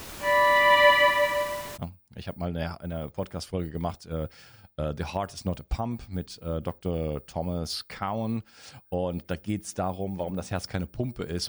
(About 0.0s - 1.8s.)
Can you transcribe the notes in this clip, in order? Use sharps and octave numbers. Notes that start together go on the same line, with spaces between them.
D5 B5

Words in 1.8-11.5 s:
Ne? Ich habe mal eine, eine Podcast-Folge gemacht, äh, uh, The Heart is Not a Pump mit äh, Dr. Thomas Cowan. Und da geht es darum, warum das Herz keine Pumpe ist.